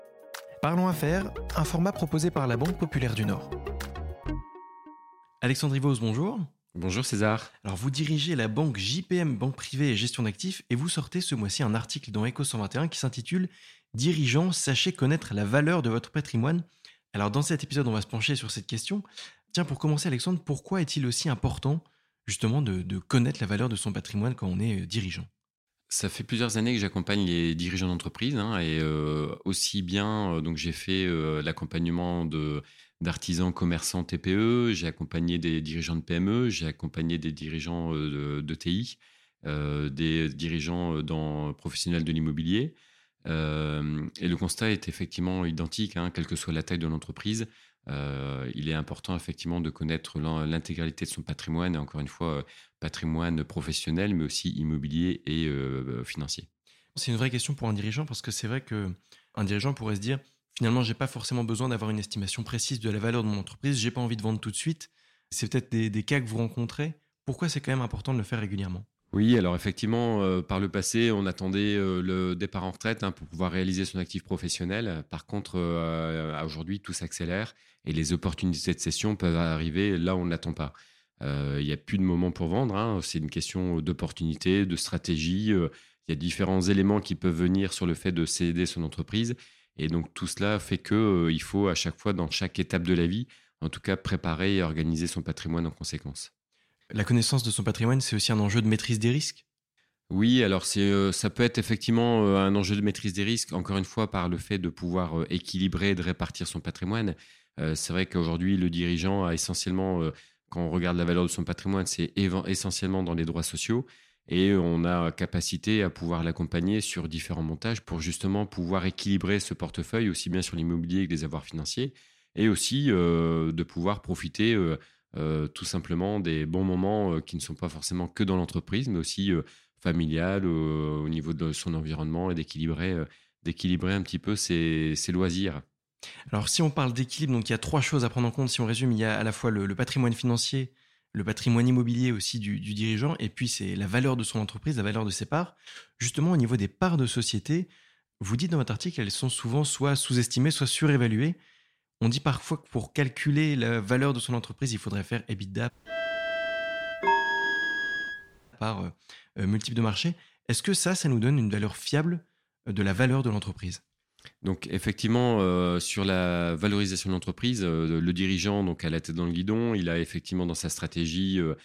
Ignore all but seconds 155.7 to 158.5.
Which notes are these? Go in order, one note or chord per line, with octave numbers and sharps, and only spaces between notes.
E5 G6
G4 A#5 G#6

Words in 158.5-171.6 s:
par euh, euh, multiple de marché. Est-ce que ça, ça nous donne une valeur fiable euh, de la valeur de l'entreprise? Donc effectivement, sur la valorisation de l'entreprise, le dirigeant donc a la tête dans le guidon. Il a effectivement dans sa stratégie